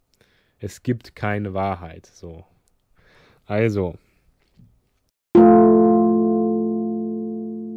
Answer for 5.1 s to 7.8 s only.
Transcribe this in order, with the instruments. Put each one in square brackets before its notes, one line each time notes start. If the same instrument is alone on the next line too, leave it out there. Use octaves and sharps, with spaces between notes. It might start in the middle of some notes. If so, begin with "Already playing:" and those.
[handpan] A3 F4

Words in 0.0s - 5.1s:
es gibt keine Wahrheit. So. Also,